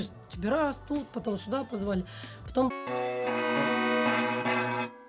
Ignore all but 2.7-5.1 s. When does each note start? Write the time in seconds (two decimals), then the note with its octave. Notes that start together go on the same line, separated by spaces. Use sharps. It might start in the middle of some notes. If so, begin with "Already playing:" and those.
Already playing: C#4 F#4 C#5
2.87 B2
3.26 A#2 A#3 D#4 F#4 B4
3.56 C#3
3.66 B2
4.06 A#2
4.45 A#2